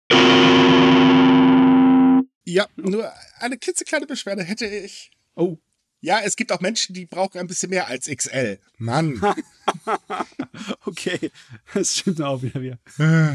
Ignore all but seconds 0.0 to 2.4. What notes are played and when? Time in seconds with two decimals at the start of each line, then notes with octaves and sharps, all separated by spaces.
0.11 C4 F4 F#4 A#4